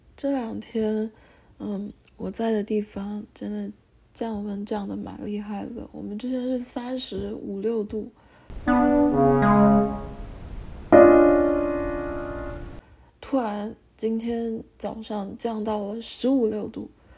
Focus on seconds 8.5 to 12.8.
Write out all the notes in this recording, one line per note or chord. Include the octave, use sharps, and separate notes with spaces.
B3 D4
C#3
G#3
C#4 D4 F4 D#5